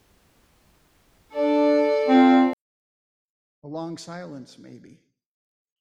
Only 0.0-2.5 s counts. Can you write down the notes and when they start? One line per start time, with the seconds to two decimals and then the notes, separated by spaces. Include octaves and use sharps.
1.33 D4 A4 D5
2.08 C4 F4